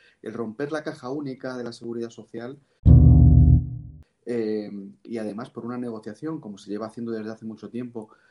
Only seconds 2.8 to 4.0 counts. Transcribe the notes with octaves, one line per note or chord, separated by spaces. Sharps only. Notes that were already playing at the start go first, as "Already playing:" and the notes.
A#1 D#2 B2 D3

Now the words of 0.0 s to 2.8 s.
El romper la caja única de la seguridad social